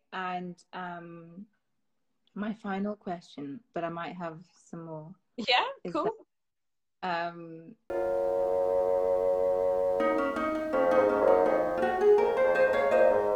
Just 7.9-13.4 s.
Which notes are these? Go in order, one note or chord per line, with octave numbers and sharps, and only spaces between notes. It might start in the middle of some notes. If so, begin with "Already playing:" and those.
Already playing: F#2 F4
D#4
C#4
D#4
D#4
F2 C#4
D#4
G#2
C#4
F#2
D#4
F2 D#4
F4
F#4
G#4
F2 A#4
C5
F2
C5 D#5
G#2
C#5 F5
A#2 C5 D#5
G#2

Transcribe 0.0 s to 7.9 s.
And um, my final question, but I might have some more. Yeah, cool. Um,